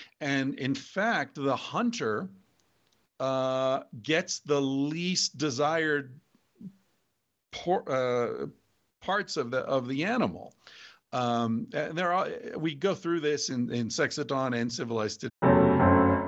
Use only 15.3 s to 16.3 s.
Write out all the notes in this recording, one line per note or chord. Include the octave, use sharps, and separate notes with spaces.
F#1 E2 C3 F#3 A3
G1 F#2 F#3 A3 C4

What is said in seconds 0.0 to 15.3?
And in fact, the hunter uh, gets the least desired por- uh, parts of the of the animal. Um, there are we go through this in, in Sex at Dawn and Civilized to